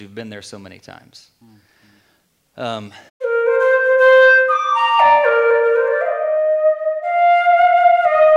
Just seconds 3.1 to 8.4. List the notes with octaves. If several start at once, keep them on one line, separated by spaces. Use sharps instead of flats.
C5
A#4
C5
C5
C5
C5
D#6
D6
A#5
D5
A#4
D5
A#4
C5
D5
F5
D#5
F5
D#5